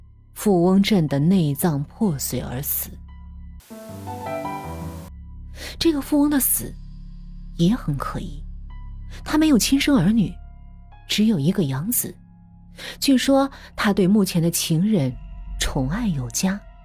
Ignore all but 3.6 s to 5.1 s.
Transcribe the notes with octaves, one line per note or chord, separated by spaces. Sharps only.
A3
G2
B3 F#5 A5
A5
D3 E5 G5
G3 G5 B5
E2
F#2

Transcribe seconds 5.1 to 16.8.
这个富翁的死也很可疑，他没有亲生儿女，只有一个养子。据说他对目前的情人宠爱有加。